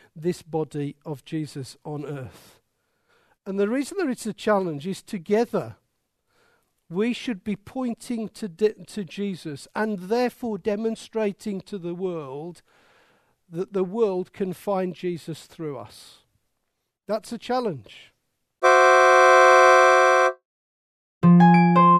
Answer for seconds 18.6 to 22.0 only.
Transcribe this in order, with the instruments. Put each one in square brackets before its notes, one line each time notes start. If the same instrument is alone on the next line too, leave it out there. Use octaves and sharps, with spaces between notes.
[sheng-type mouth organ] F#4 C5 E5 D6
[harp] F3
G#5
D7
C5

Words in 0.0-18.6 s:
this body of Jesus on earth. And the reason that it's a challenge is together we should be pointing to, de- to Jesus and therefore demonstrating to the world that the world can find Jesus through us. That's a challenge.